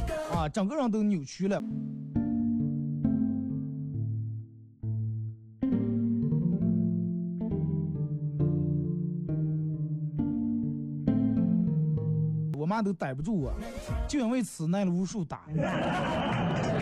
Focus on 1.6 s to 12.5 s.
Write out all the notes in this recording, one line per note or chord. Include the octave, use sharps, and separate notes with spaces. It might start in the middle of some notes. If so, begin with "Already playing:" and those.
Already playing: A3 C4
D3
G2 A#3 D4
D3
G2 A3 C4
D3
A2
A2
C4
A2 G3 A#3
D3
D#3
F3
G3
A2 F3 A3
A3
F2 D#3 G3
D3
F2 D3 F3
D3
G2 D#3
D3
G2 A#3 D4
D3
A2 A3 C4
F3 A3
D#3
A2 D#3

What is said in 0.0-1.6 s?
啊，整个人都扭曲了。